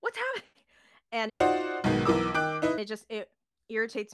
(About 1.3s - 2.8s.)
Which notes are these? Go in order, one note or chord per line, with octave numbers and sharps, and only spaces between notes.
D#4 F4 F#4 C5 D5 F#5
B1 G#2 B2 D#3
B1 E3 A#4 D6 E6
D#3 G5 D6 F#6
D#4 E4 B4 D#5